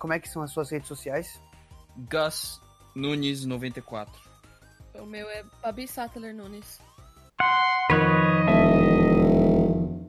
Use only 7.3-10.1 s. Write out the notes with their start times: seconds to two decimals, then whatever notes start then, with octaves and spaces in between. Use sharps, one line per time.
7.40 F#5 C6
7.90 F2 D#3 B4 C#5 D#5 F#6
8.47 E1 E5 A5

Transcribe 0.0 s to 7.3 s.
Como é que são as suas redes sociais? Gus Nunes 94. O meu é Babi Sattler Nunes.